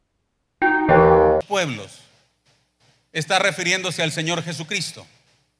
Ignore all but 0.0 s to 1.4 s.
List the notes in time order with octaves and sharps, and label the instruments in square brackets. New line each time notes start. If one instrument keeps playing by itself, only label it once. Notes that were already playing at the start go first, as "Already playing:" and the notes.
[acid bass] D#4 [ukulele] F#4 G5
[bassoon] D#2 [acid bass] E3 [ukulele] F5 G5